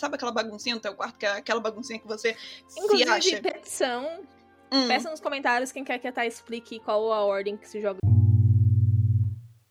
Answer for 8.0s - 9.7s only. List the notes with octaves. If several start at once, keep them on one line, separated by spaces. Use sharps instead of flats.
G2 A#2